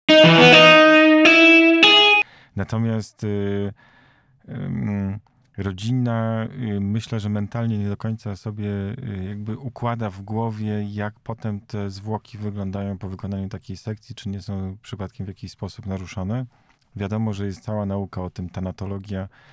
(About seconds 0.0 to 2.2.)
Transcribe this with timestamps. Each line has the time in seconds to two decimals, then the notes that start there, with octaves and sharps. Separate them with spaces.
0.10 D#4
0.24 E3
0.38 B3
0.53 D#4
1.25 E4
1.83 G#4